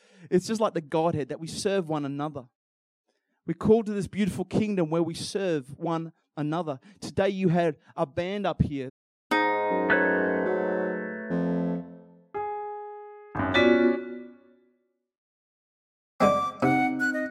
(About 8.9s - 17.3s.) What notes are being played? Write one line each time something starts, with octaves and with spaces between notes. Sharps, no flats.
G#2 D#4
F#2
A3 B4 C#5
F#3
F2
G#4
G#1 F#2
B3 C#4 F4 F#4 D5 B6
D3 G#3 C4 D6
C3 C4 D#4 F#5
F#6
D#5